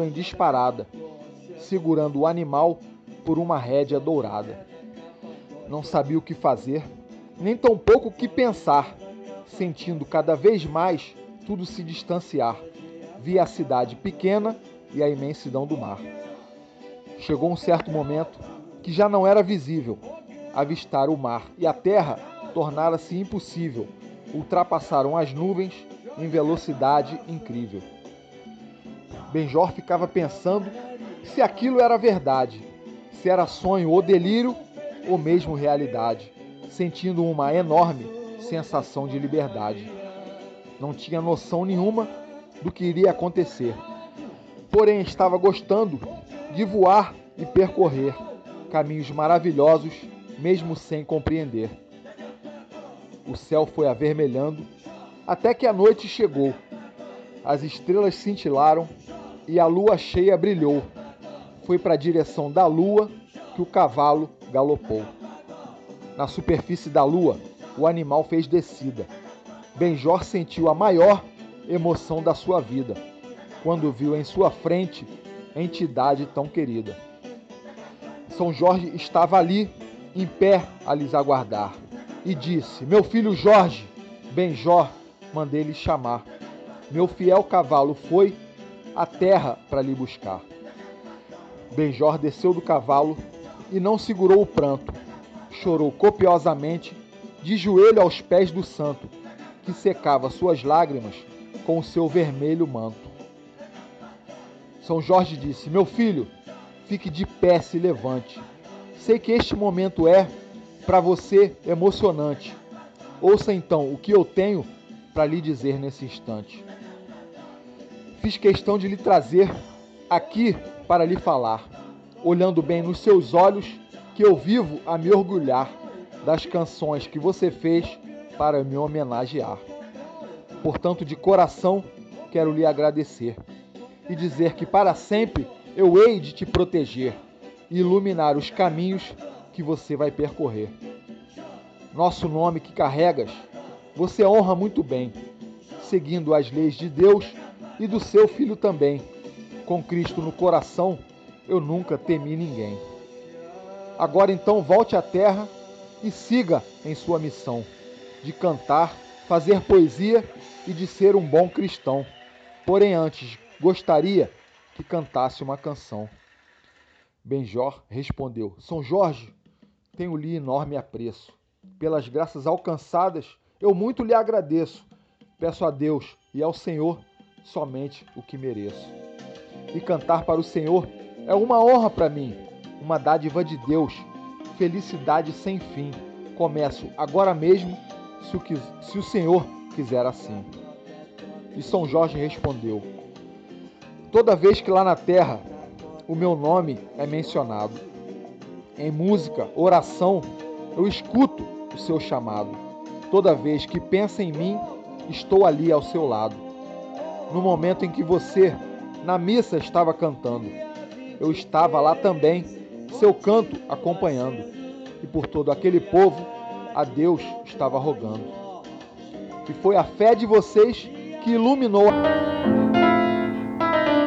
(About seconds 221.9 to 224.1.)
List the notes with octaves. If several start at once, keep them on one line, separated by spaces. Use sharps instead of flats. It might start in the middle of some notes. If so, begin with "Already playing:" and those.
Already playing: F#1 E2 G3 B3 D4
D#4
A#1 A2 F3 A3 C4
F4
E4
E4
D#4
D4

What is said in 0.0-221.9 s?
em disparada, segurando o animal por uma rédea dourada. Não sabia o que fazer, nem tampouco o que pensar, sentindo cada vez mais tudo se distanciar. Via a cidade pequena e a imensidão do mar. Chegou um certo momento que já não era visível. Avistar o mar e a terra tornara-se impossível. Ultrapassaram as nuvens em velocidade incrível. Benjor ficava pensando se aquilo era verdade, se era sonho ou delírio ou mesmo realidade, sentindo uma enorme sensação de liberdade. Não tinha noção nenhuma do que iria acontecer, porém estava gostando de voar e percorrer caminhos maravilhosos, mesmo sem compreender. O céu foi avermelhando até que a noite chegou. As estrelas cintilaram e a lua cheia brilhou. Foi para a direção da lua que o cavalo galopou. Na superfície da lua, o animal fez descida. Benjor sentiu a maior emoção da sua vida quando viu em sua frente entidade tão querida. São Jorge estava ali, em pé, a lhes aguardar, e disse: Meu filho Jorge, Benjor, mandei lhe chamar. Meu fiel cavalo foi à terra para lhe buscar. Benjor desceu do cavalo e não segurou o pranto. Chorou copiosamente, de joelho aos pés do santo, que secava suas lágrimas com o seu vermelho manto. São Jorge disse: Meu filho, fique de pé, se levante. Sei que este momento é para você emocionante. Ouça então o que eu tenho para lhe dizer nesse instante. Fiz questão de lhe trazer aqui para lhe falar, olhando bem nos seus olhos, que eu vivo a me orgulhar das canções que você fez para me homenagear. Portanto, de coração, quero lhe agradecer e dizer que para sempre eu hei de te proteger e iluminar os caminhos que você vai percorrer. Nosso nome que carregas, você honra muito bem, seguindo as leis de Deus e do seu filho também. Com Cristo no coração, eu nunca temi ninguém. Agora então volte à terra e siga em sua missão de cantar, fazer poesia e de ser um bom cristão. Porém, antes, gostaria que cantasse uma canção. Benjor respondeu: São Jorge, tenho-lhe enorme apreço. Pelas graças alcançadas, eu muito lhe agradeço. Peço a Deus e ao Senhor somente o que mereço. E cantar para o Senhor é uma honra para mim, uma dádiva de Deus, felicidade sem fim. Começo agora mesmo, se o, se o Senhor quiser assim. E São Jorge respondeu: Toda vez que lá na terra o meu nome é mencionado, em música, oração, eu escuto o seu chamado. Toda vez que pensa em mim, estou ali ao seu lado. No momento em que você, na missa, estava cantando, eu estava lá também, seu canto acompanhando, e por todo aquele povo, a Deus estava rogando. E foi a fé de vocês que iluminou